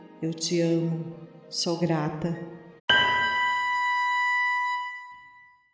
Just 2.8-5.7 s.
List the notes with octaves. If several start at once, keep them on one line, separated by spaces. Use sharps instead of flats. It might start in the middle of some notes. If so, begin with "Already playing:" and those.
B5 G6 F#7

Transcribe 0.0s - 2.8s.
eu te amo, sou grata.